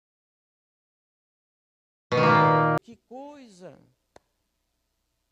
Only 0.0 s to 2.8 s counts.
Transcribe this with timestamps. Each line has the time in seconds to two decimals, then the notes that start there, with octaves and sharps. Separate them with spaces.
2.12 B2
2.17 D#3
2.23 A#3
2.29 A#2